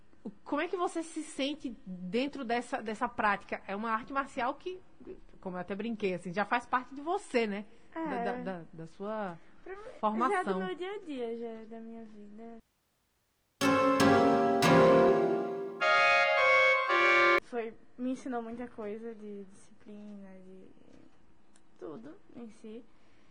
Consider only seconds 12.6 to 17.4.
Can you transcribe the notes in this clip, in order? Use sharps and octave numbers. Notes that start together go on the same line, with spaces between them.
C#4 A4 C5
A#3 C#4 E4 G4
E3 F3 G3 A#3 C#4
C#5 D#5 F5 G#5
C5 C#6
F4 G4 C#5 D5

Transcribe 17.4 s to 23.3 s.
Foi, me ensinou muita coisa de disciplina, de tudo em si.